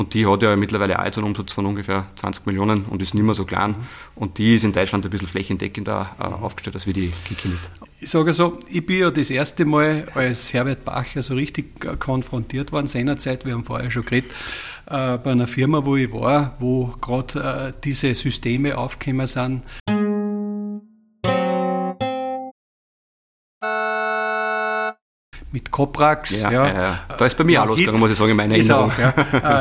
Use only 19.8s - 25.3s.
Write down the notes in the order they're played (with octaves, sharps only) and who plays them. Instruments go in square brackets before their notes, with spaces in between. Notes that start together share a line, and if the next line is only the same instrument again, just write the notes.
[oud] G#3
F#3 C4
C4
[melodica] A3 F#5 E6